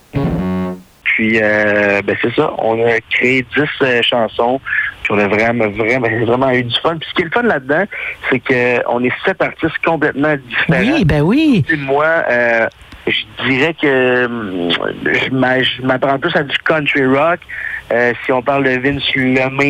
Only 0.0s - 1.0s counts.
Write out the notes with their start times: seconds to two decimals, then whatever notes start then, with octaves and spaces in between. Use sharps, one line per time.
0.16 C#3
0.23 F2
0.31 E2
0.38 F#2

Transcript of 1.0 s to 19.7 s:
Puis, euh, ben c'est ça, on a créé dix chansons. Puis on a vraiment, vraiment, vraiment eu du fun. Puis ce qui est le fun là-dedans, c'est qu'on est sept artistes complètement différents. Oui, ben oui. moi, je dirais que hum, je m'apprends plus à du country rock. Euh, si on parle de Vince lui,